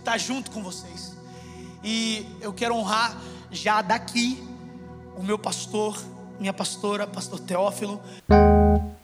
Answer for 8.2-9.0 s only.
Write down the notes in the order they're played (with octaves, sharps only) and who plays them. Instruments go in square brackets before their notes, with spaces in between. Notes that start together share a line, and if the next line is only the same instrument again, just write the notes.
[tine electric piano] D#2 G#3 F#5 G5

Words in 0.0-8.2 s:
estar junto com vocês. E eu quero honrar já daqui o meu pastor, minha pastora, pastor Teófilo,